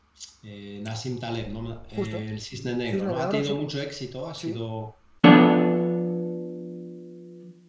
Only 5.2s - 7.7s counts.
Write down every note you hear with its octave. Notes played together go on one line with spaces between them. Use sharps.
F3 B3 D4 A4 C#5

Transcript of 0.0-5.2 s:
eh, Nassim Taleb, eh, El Cisne Negro, ha tenido mucho éxito, ha sido